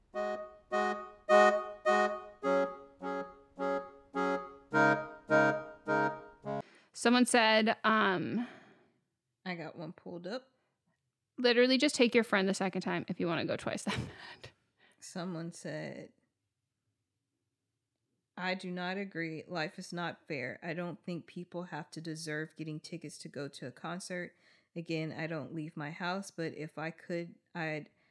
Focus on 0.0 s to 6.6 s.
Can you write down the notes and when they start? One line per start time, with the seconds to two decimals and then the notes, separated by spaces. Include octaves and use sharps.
0.14 G#3 F#4 D#5
0.72 G#3 F#4 D#5
1.29 G#3 F#4 D#5
1.86 G#3 F#4 D#5
2.43 F#3 C#4 G#4
3.01 F#3 C#4 G#4
3.58 F#3 C#4 G#4
4.15 F#3 C#4 G#4
4.73 C#3 G#3 D#4 A#4
5.29 C#3 G#3 D#4 A#4
5.87 C#3 G#3 D#4 A#4
6.45 C#3 G#3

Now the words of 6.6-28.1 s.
Someone said, um, I got one pulled up. literally just take your friend the second time if you want to go twice that bad. Someone said, I do not agree. Life is not fair. I don't think people have to deserve getting tickets to go to a concert. Again, I don't leave my house, but if I could, I'd